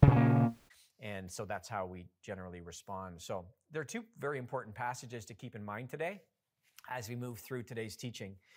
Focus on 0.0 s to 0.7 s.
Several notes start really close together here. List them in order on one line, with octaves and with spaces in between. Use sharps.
C#3 A#2 C#4 A#3